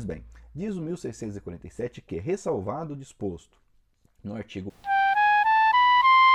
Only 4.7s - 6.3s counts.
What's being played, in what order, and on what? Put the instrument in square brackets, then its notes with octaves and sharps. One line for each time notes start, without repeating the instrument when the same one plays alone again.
[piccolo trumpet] G5
G#5
A5
B5
C6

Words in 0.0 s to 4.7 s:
bem, diz o 1647 que, ressalvado o disposto no artigo